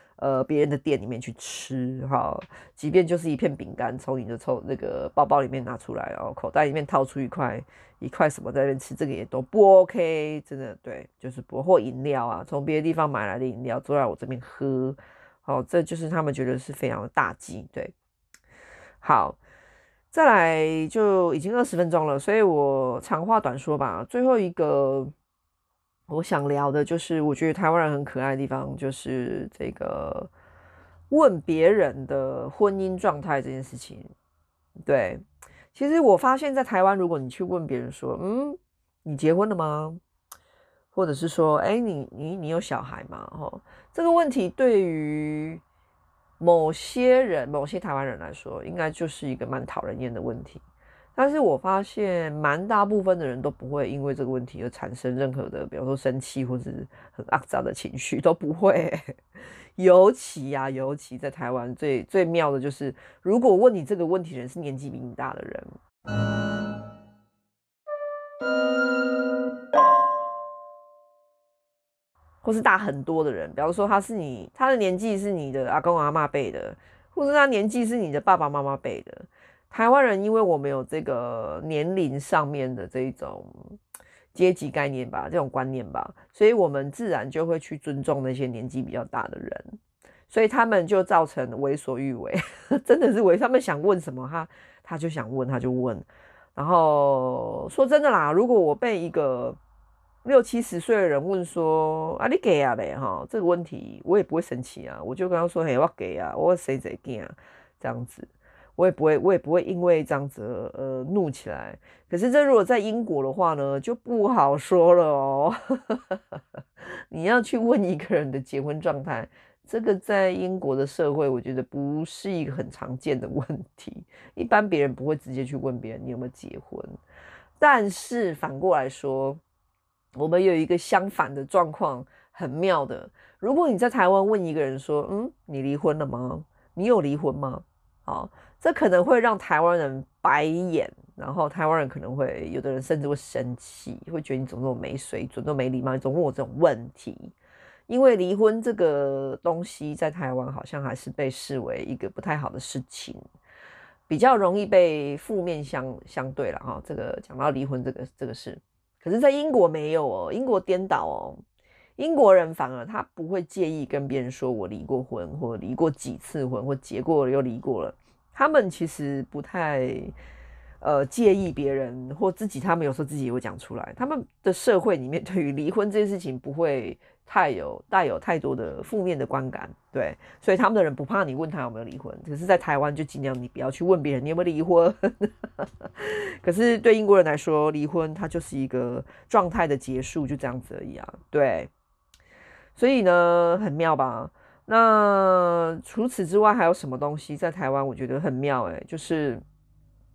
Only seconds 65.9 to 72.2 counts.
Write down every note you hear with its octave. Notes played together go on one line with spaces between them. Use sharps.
A1 A#2 G#3 E6 F#6
D5
B3 C4 B4 D#5 F6
D5 F5 C6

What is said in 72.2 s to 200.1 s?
或是大很多的人，比方说他是你，他的年纪是你的阿公阿妈辈的，或是他年纪是你的爸爸妈妈辈的，台湾人因为我们有这个年龄上面的这一种。阶级概念吧，这种观念吧，所以我们自然就会去尊重那些年纪比较大的人，所以他们就造成为所欲为，真的是为他们想问什么，他他就想问，他就问。然后说真的啦，如果我被一个六七十岁的人问说啊，你给啊呗哈，这个问题我也不会生气啊，我就跟他说，嘿，我给啊，我谁谁给啊，这样子。我也不会，我也不会因为这样子呃怒起来。可是这如果在英国的话呢，就不好说了哦。你要去问一个人的结婚状态，这个在英国的社会，我觉得不是一个很常见的问题。一般别人不会直接去问别人你有没有结婚。但是反过来说，我们有一个相反的状况，很妙的。如果你在台湾问一个人说：“嗯，你离婚了吗？你有离婚吗？”好。这可能会让台湾人白眼，然后台湾人可能会有的人甚至会生气，会觉得你怎么那么没水准，都没礼貌，你总问我这种问题。因为离婚这个东西在台湾好像还是被视为一个不太好的事情，比较容易被负面相相对了哈。这个讲到离婚这个这个事，可是在英国没有哦，英国颠倒哦，英国人反而他不会介意跟别人说我离过婚，或离过几次婚，或结过又离过了。他们其实不太呃介意别人或自己，他们有时候自己也会讲出来。他们的社会里面对于离婚这件事情不会太有带有太多的负面的观感，对，所以他们的人不怕你问他有没有离婚。可是，在台湾就尽量你不要去问别人你有没有离婚。可是对英国人来说，离婚它就是一个状态的结束，就这样子而已啊。对，所以呢，很妙吧？那除此之外还有什么东西在台湾我觉得很妙欸，就是